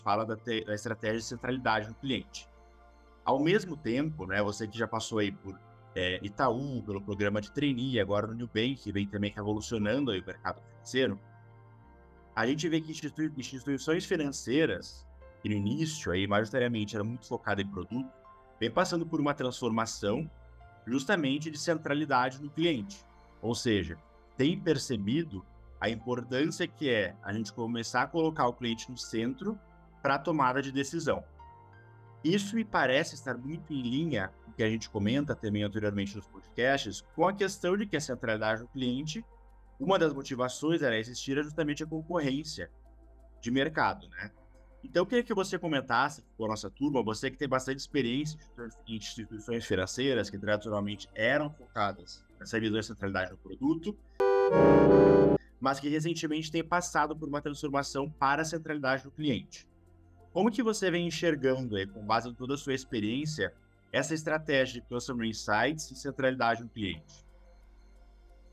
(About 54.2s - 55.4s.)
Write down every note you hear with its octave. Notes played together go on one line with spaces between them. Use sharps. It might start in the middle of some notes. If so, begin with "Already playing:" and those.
Already playing: G4 B4
D2 C#3 E3 G3 A#4 C#5
G4 B4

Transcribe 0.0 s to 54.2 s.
fala da, da estratégia de centralidade do cliente. Ao mesmo tempo, né, você que já passou aí por é, Itaú, pelo programa de trainee, agora no Nubank, que vem também revolucionando o mercado financeiro, a gente vê que institui instituições financeiras, que no início aí majoritariamente era muito focada em produto, vem passando por uma transformação justamente de centralidade no cliente. Ou seja, tem percebido a importância que é a gente começar a colocar o cliente no centro para a tomada de decisão. Isso me parece estar muito em linha com o que a gente comenta também anteriormente nos podcasts, com a questão de que a centralidade do cliente, uma das motivações era existir é justamente a concorrência de mercado, né? Então, eu queria que você comentasse com a nossa turma, você que tem bastante experiência em instituições financeiras que tradicionalmente eram focadas nessa visão de centralidade do produto,